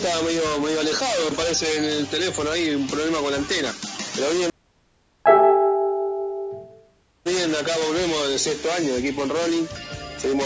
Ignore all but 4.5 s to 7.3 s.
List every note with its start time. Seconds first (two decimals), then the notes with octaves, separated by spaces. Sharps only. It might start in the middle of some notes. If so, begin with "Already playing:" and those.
5.26 G4 A4 E5 G#5